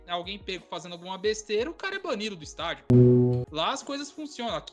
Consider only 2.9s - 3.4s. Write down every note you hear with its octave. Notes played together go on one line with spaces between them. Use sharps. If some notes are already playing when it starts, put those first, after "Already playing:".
Already playing: B2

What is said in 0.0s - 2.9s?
alguém pego fazendo alguma besteira, o cara é banido do estádio.